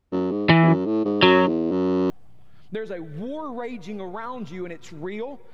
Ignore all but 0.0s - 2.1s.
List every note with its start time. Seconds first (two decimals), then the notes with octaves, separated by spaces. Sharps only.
0.12 F#2
0.31 G#2
0.49 E3
0.63 E2
0.68 F#2
0.86 A2
1.05 G#2
1.22 F#2 F#3
1.48 E2
1.71 F#2